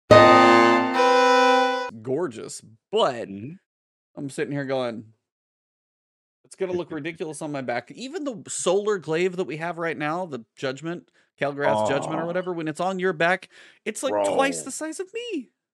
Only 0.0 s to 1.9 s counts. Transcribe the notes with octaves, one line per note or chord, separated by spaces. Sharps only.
A#2 C4 D#5 A5
C4 B4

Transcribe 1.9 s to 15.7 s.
gorgeous. But Mhm. I'm sitting here going, it's gonna look ridiculous on my back. Even the solar glaive that we have right now, the Judgment, Kelgorath's Judgment or whatever, when it's on your back, it's like twice the size of me.